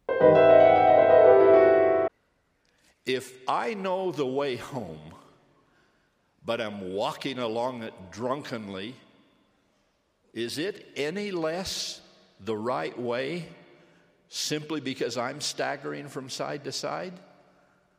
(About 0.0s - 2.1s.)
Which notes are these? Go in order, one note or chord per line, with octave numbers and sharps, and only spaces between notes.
C5
G2 D#3 G3 B4 D#5
C5 E5
D#5 F#5
F#5
E5 G5
E5 G5
D#5 F#5
C5 E5
B4 D#5
A4
G4 B4
E4
F#4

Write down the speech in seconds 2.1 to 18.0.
If I know the way home, but I'm walking along it drunkenly, is it any less the right way simply because I'm staggering from side to side?